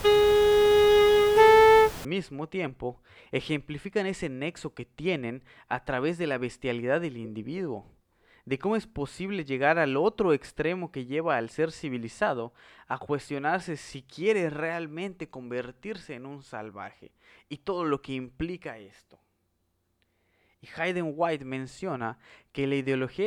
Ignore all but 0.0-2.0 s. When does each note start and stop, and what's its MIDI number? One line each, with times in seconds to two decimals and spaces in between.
0.05 1.64 68
1.36 1.84 69